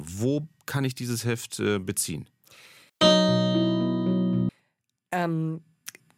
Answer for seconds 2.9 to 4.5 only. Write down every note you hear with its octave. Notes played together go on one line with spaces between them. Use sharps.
F#3 D#4
B2
E4
B3
F#3
B2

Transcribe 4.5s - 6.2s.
Ähm,